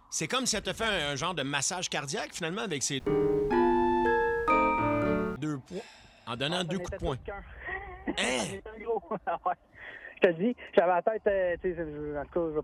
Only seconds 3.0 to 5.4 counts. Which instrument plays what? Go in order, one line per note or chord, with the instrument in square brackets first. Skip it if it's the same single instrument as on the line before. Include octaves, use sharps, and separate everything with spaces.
[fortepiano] D3 D#3 G3 [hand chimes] G#4
[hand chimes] B3 F4 [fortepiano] G#5 B5 [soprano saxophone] A5
[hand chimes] A#4 G#6
[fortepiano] A3 C4 D#4 [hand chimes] A#5 [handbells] D#6 D7
[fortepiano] A2 [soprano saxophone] D4
[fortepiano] F#3 A3 [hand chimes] F6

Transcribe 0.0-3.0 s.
C'est comme si elle te fait un, un genre de massage cardiaque, finalement, avec ses